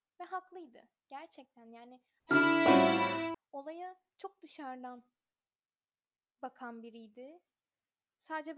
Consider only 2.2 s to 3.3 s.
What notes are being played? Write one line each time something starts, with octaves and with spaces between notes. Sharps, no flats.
D3 E4 F6
A2 G3 C4 C#4 F4 F#4